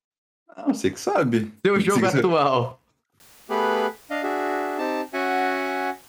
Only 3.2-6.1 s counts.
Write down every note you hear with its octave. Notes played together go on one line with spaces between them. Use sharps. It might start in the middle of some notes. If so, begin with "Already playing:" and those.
A3 B3 G4 G#4 B4
D4 D#5 F5
D4 F#4 G#4 E5
C4 D#4 G4 A5
C#4 F#4 E5 F#5 G#5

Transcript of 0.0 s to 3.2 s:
Ah, você que sabe. Seu Você jogo que sabe. atual.